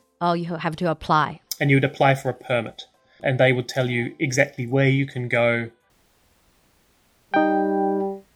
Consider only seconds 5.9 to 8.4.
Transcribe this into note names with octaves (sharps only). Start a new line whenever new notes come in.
G3 D#4 G5